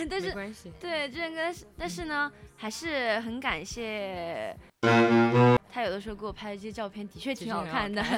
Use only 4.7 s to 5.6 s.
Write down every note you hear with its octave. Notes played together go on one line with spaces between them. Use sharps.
A#2
A#2
B2